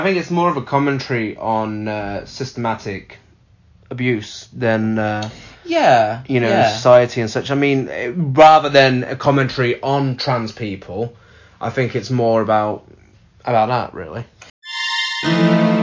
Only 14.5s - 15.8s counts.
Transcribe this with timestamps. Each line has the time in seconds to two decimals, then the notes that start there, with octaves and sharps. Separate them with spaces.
14.61 A#5 C6 A6
15.23 E3 F3 A3 D#4 B4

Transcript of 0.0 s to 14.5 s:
I think it's more of a commentary on uh, systematic abuse than uh, Yeah. you know yeah. society and such. I mean, eh, rather than a commentary on trans people, I think it's more about about that really.